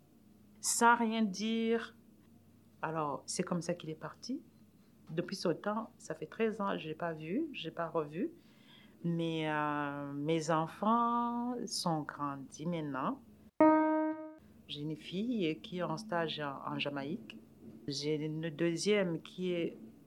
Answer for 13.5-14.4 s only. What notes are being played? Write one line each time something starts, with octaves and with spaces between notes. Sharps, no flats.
D#4